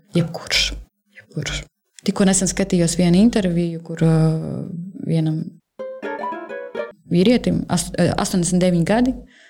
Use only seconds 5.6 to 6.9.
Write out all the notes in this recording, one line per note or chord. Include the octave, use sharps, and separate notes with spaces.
C5
D4 A4 A#4 C#5
D5 F#5 B5
E4 F4
B4 C#5
A#4 C#5 D5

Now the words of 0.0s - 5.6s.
Jebkurš. jebkurš. Tikko nesen skatījos vienu interviju, kur uh, vienam